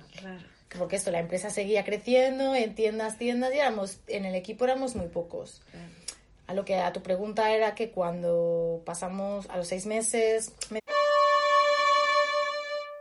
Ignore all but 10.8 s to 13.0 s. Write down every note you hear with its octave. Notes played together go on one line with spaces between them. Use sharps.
D5 C#6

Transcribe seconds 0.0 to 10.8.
Claro. Porque esto, la empresa seguía creciendo en tiendas, tiendas y éramos, en el equipo éramos muy pocos. A lo que a tu pregunta era que cuando pasamos a los seis meses me